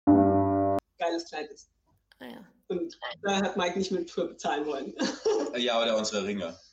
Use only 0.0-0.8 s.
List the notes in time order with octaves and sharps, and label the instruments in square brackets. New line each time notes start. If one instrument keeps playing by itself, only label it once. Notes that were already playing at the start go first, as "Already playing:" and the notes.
[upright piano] G2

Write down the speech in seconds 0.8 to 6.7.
geiles Kleid ist. Ah, ja. Und da hat Mike nicht mit für bezahlen wollen. Ja, oder unsere Ringe.